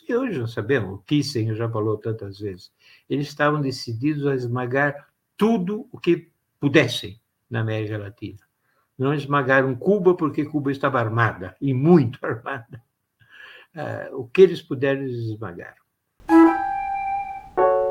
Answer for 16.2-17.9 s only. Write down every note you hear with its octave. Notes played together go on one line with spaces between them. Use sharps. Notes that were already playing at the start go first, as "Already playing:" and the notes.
E4 G#5
G5
F#4 A4 C#5